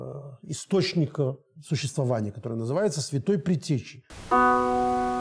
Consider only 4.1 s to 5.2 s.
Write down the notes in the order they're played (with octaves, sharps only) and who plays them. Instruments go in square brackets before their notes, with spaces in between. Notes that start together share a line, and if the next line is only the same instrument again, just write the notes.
[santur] B3 F#4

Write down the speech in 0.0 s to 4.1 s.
источника существования, который называется святой притечей.